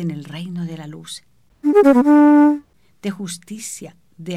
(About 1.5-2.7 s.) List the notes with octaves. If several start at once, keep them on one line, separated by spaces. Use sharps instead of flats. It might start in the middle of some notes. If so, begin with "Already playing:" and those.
D4
G#4
C#4
B3
D4